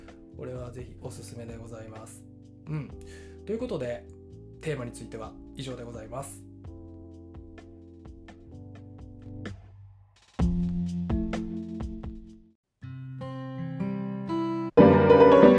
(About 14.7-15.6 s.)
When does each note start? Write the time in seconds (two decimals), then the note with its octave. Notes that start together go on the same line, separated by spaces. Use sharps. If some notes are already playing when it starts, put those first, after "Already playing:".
14.77 F#2 D3 G3 A#3 B4
14.94 A#4
15.10 B4
15.20 B4
15.32 C#5
15.42 G3 B3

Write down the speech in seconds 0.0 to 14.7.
これはぜひおすすめでございます。うん。ということで、テーマについては以上でございます。